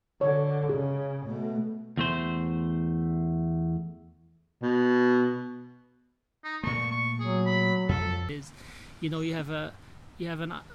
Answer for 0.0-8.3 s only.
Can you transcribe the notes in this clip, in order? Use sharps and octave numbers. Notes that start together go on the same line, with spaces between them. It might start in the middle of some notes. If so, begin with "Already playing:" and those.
D3 C#5
C#3 C#4 G#4
B2 A3
E2 A3 C5
B2
D#4
A#2 A3 C#6
C#6
F#3 G#4
B5
F2 A4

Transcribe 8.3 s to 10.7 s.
Is, you know, you have a you have an,